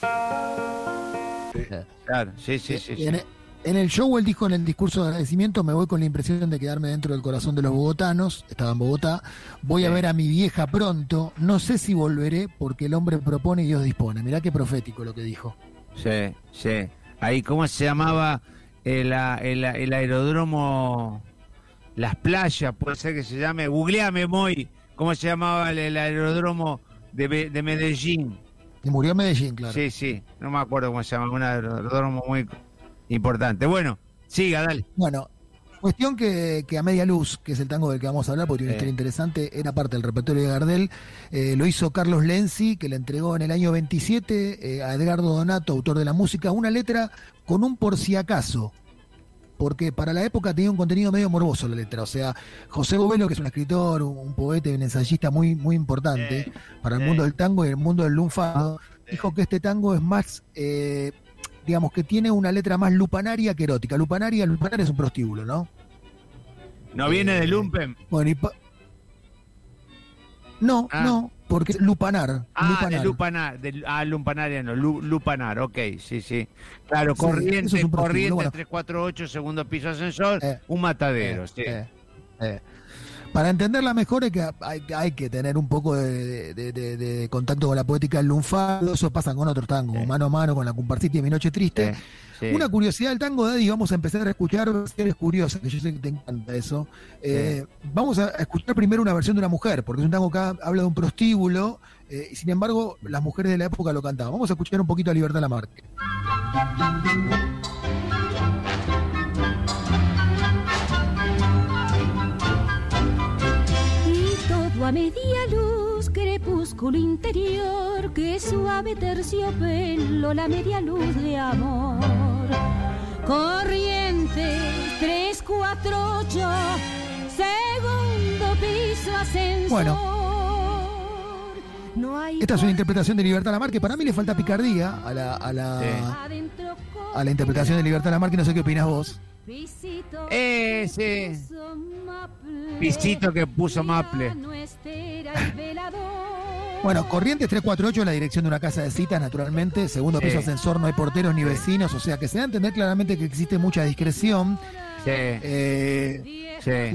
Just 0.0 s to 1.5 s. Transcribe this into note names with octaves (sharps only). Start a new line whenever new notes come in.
A#3
C#4
A#3
F4
A#3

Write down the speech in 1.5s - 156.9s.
Realmente. Claro, sí, sí, sí. sí. En, en el show él dijo en el discurso de agradecimiento, me voy con la impresión de quedarme dentro del corazón de los bogotanos, estaba en Bogotá, voy a ver a mi vieja pronto, no sé si volveré porque el hombre propone y Dios dispone. Mirá qué profético lo que dijo. Sí, sí. Ahí, ¿cómo se llamaba el, el, el aeródromo? Las playas, puede ser que se llame. Googleame, Moy. ¿Cómo se llamaba el, el aeródromo de, de Medellín? Y murió en Medellín, claro. Sí, sí. No me acuerdo cómo se llama. Un aeródromo muy importante. Bueno, siga, dale. Bueno, cuestión que, que a media luz, que es el tango del que vamos a hablar, porque tiene una historia interesante, era parte del repertorio de Gardel. Eh, lo hizo Carlos Lenzi, que le entregó en el año 27 eh, a Edgardo Donato, autor de la música, una letra con un por si acaso. Porque para la época tenía un contenido medio morboso la letra. O sea, José Bovelo, que es un escritor, un, poeta y un ensayista muy, muy importante para el mundo del tango y el mundo del lunfardo, dijo que este tango es más, eh, digamos, que tiene una letra más lupanaria que erótica. Lupanaria, lupanar es un prostíbulo, ¿no? ¿No viene de Lumpen? Bueno, y pa- No, Ah. no, porque lupanar. Ah, lupanar. de Lupanar. De, ah. Lu- Lupanar, ok, sí, sí. Claro, Sí, corriente, es corriente, bueno. 348, segundo piso ascensor, Eh, un matadero, Eh, sí. eh, eh. Para entenderla mejor hay que, hay, hay que tener un poco de, de- de- de contacto con la poética del lunfardo. Eso pasa con otros tangos, Sí. mano a mano con la comparsita y mi noche triste. Sí, sí. Una curiosidad del tango, Daddy, vamos a empezar a escuchar versiones curiosas, que yo sé que te encanta eso. Eh, Vamos a escuchar primero una versión de una mujer, porque es un tango que ha- habla de un prostíbulo, eh, y sin embargo las mujeres de la época lo cantaban. Vamos a escuchar un poquito a Libertad Lamarque. A media luz, crepúsculo interior, que suave terciopelo, la media luz de amor. Corriente 348, segundo piso ascensor. Bueno. no hay Esta es una interpretación de Libertad Lamarque. Para mí le falta picardía a la, a la, Sí. a la interpretación de Libertad Lamarque. No sé qué opinas vos. Pisito, Eh, sí. puso Maple. Pisito que puso Maple. Bueno, Corrientes 348 es la dirección de una casa de citas, naturalmente. Segundo Sí. piso ascensor, no hay porteros ni vecinos. O sea que se da a entender claramente que existe mucha discreción. Sí, Eh, sí.